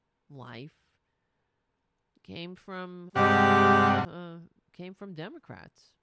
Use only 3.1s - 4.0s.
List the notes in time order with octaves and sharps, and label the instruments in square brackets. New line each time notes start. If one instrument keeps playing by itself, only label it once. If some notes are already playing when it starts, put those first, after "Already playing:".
[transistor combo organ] G2 C3 F#5 [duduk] G#3 [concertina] G4